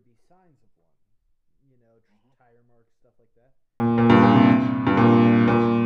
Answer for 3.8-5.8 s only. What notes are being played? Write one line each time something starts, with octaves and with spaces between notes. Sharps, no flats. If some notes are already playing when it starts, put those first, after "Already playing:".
Already playing: A#2
A#2
G2
A#2
C3
G2
A#2
A#2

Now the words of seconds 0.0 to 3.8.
be signs of one. You know, tr- Mhm. tire marks, stuff like that.